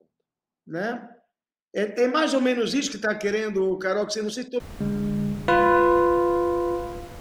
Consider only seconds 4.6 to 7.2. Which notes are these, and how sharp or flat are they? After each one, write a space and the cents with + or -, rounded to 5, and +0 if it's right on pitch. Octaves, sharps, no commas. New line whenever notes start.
D3 -15 G#3 -30
F4 +0 B4 +10